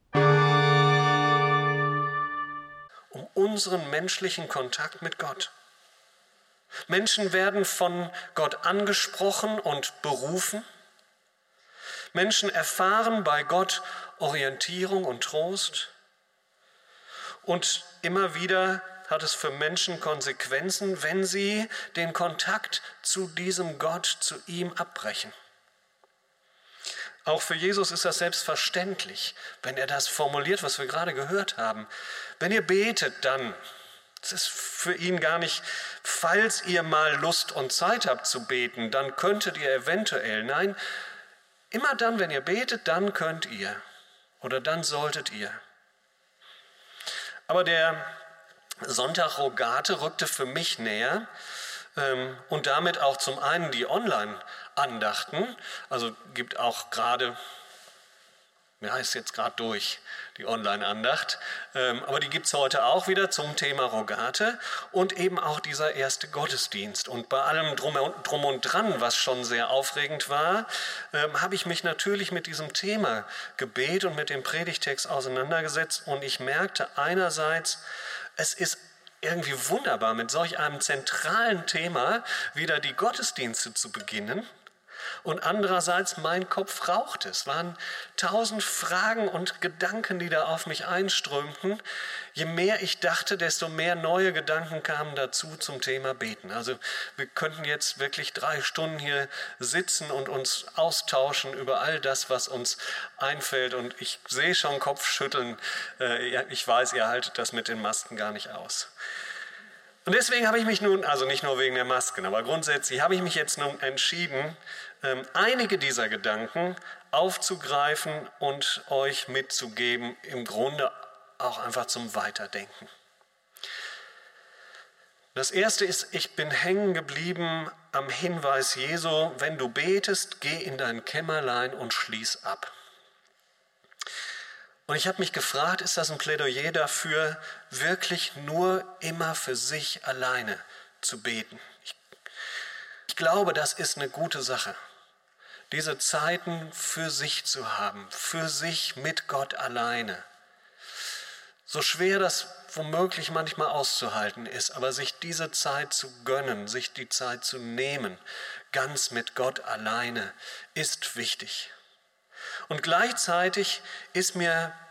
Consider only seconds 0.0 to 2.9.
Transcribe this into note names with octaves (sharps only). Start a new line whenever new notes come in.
D3 A#3 G#4 D5 F#5 D6